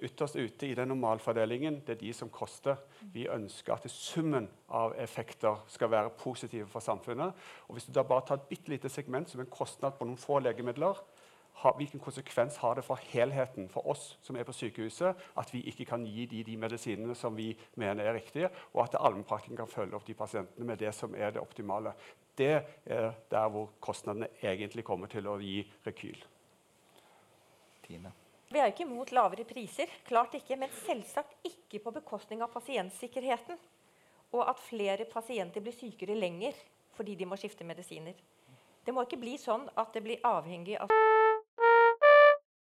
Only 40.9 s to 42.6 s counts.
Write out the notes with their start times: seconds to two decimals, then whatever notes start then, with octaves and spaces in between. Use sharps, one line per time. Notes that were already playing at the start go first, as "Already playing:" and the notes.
Already playing: A4
41.60 A#4
42.02 D5